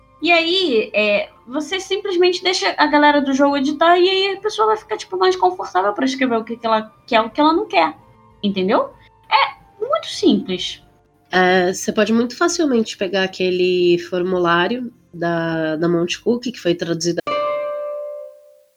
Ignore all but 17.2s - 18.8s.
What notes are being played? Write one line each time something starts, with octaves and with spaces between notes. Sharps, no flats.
C5 D5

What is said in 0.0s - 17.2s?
E aí, é, você simplesmente deixa a galera do jogo editar e aí a pessoa vai ficar tipo mais confortável para escrever o que, que ela quer, o que ela não quer. Entendeu? É muito simples. É, você pode muito facilmente pegar aquele formulário da, da Monte Cook, que foi traduzido